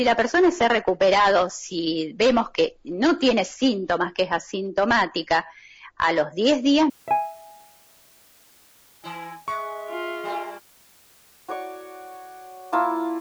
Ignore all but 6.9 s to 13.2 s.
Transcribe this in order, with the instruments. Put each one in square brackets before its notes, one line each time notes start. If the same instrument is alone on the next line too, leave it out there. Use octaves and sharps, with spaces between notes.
[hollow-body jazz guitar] E5 G#5
[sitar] E3 E4 [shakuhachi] G#5
[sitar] G#3 [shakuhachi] E5 [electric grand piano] C#6
[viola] F4
[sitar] G3 A3 A#3
[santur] F#4 C#5 D5 C#6
A#3 E4 F4 A5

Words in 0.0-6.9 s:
la persona se ha recuperado, si vemos que no tiene síntomas, que es asintomática, a los 10 días